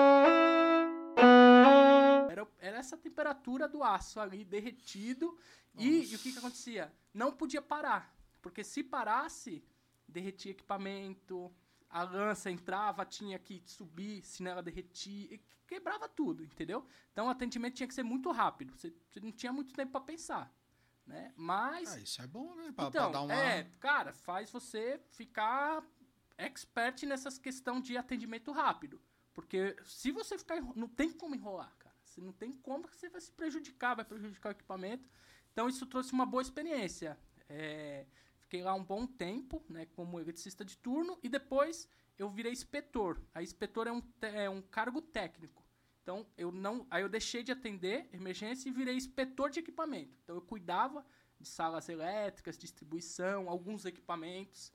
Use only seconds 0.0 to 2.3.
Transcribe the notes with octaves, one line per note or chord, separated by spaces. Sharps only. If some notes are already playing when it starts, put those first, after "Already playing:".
Already playing: C#4
E4
B3
C#4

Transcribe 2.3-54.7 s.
Era, era essa temperatura do aço ali, derretido. E, e o que que acontecia? Não podia parar. Porque se parasse, derretia equipamento, a lança entrava, tinha que subir, senão ela derretia, e quebrava tudo, entendeu? Então o atendimento tinha que ser muito rápido. Você, não tinha muito tempo para pensar. Né? Mas Ah, isso é bom, né? Pra, pra então, dar uma... é, cara, faz você ficar expert nessas questão de atendimento rápido. Porque se você ficar. enro- Não tem como enrolar, cara. Você não tem como que você vai se prejudicar, vai prejudicar o equipamento. Então isso trouxe uma boa experiência. É, fiquei lá um bom tempo, né, como eletricista de turno, e depois eu virei inspetor. A inspetor é um, é um cargo técnico. Então eu não. Aí eu deixei de atender emergência e virei inspetor de equipamento. Então eu cuidava de salas elétricas, distribuição, alguns equipamentos.